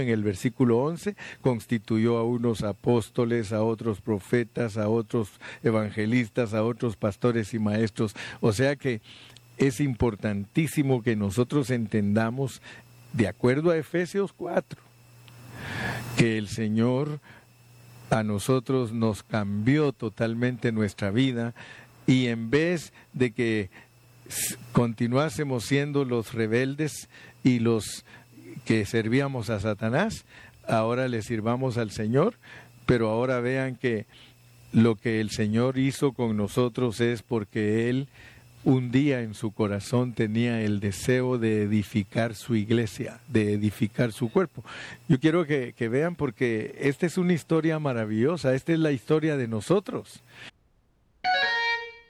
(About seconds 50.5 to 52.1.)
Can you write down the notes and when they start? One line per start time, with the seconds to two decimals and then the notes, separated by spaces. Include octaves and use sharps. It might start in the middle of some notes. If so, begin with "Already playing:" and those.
51.25 F#5
51.34 C#5
51.43 A#4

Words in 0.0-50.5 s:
en el versículo 11 constituyó a unos apóstoles, a otros profetas, a otros evangelistas, a otros pastores y maestros. O sea que es importantísimo que nosotros entendamos, de acuerdo a Efesios 4, que el Señor a nosotros nos cambió totalmente nuestra vida y en vez de que continuásemos siendo los rebeldes y los que servíamos a Satanás, ahora le sirvamos al Señor, pero ahora vean que lo que el Señor hizo con nosotros es porque Él un día en su corazón tenía el deseo de edificar su iglesia, de edificar su cuerpo. Yo quiero que, vean porque esta es una historia maravillosa, esta es la historia de nosotros,